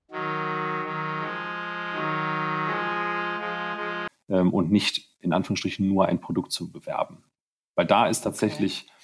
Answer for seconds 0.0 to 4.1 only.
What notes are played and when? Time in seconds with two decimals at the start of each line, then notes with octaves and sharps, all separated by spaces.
0.11 D#3 F#3
0.84 D#3 F#3
1.20 F3 G#3
1.93 D#3 F#3
2.66 F3 G#3
3.39 F3 G#3
3.76 F3 G#3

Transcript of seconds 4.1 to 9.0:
ähm, und nicht in Anführungsstrichen nur ein Produkt zu bewerben. Weil da ist tatsächlich, okay.